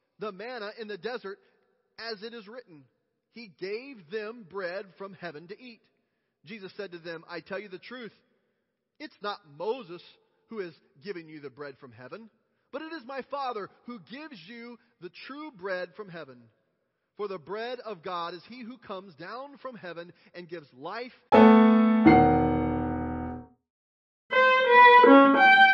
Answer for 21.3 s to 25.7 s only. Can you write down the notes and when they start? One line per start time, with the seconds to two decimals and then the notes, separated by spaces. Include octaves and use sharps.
21.32 A3 B3 A4 G#5
22.05 E1 D#3 F#5 C7
24.32 C5
24.67 B4
25.07 C#4
25.37 G5